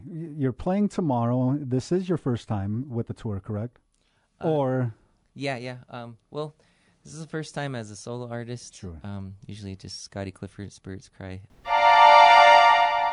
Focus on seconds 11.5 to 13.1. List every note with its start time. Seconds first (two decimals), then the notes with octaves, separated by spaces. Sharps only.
11.68 D5 F5 F#5 A5 A#5 D6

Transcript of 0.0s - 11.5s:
You're playing tomorrow. This is your first time with the tour, correct? Uh, or Yeah, yeah. Um, well, this is the first time as a solo artist. Sure. Um, usually just Scotty Clifford, Spirits Cry.